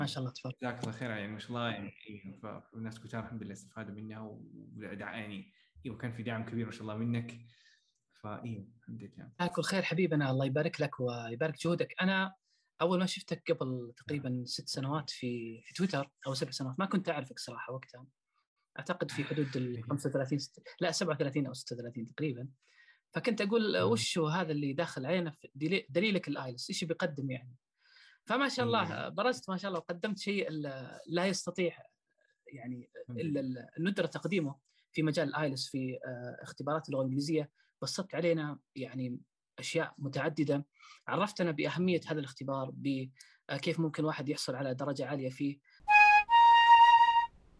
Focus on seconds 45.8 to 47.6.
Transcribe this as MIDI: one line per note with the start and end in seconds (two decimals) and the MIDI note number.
45.88 46.18 80
46.30 47.22 82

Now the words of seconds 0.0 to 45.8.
شاء الله تفضل. جزاك الله خير يعني ما شاء الله يعني فالناس كثار الحمد لله استفادوا منها ودع يعني أيوه كان في دعم كبير ما شاء الله منك. فايوه الحمد لله. جزاك خير حبيبنا الله يبارك لك ويبارك جهودك. أنا أول ما شفتك قبل تقريبا ست سنوات في في تويتر أو سبع سنوات ما كنت أعرفك صراحة وقتها. أعتقد في حدود ال 35 ست... لا 37 أو 36 تقريبا. فكنت أقول وش هو هذا اللي داخل علينا دليلك IELTS؟ إيش بيقدم يعني؟ فما شاء الله برزت ما شاء الله وقدمت شيء لا يستطيع يعني إلا الندرة تقديمه في مجال ال IELTS في آه، اختبارات اللغة الإنجليزية. بسطت علينا يعني أشياء متعددة. عرفتنا بأهمية هذا الاختبار بكيف ممكن واحد يحصل على درجة عالية فيه.